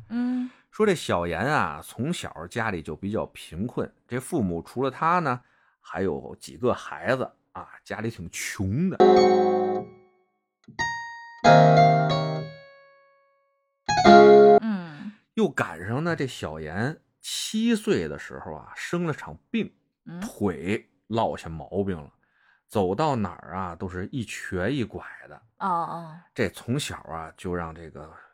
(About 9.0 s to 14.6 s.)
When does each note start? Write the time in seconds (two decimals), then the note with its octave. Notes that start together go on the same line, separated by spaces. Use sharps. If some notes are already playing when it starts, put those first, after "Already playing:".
Already playing: G#2 F#3 C4
9.17 C#6
10.79 A#5
11.45 C3 D#3 A#3 G#5
11.77 F5
12.10 C#5
13.89 G#5
13.97 F#5
14.05 C#3 G#3 C#4 F4 F5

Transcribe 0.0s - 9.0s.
嗯说这小严啊，从小家里就比较贫困，这父母除了他呢，还有几个孩子啊，家里挺穷的。